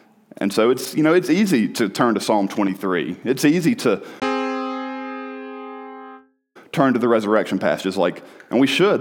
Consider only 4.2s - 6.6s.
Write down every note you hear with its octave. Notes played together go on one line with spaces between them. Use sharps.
C4 G#4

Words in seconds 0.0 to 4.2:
And so it's, you know, it's easy to turn to Psalm 23. It's easy to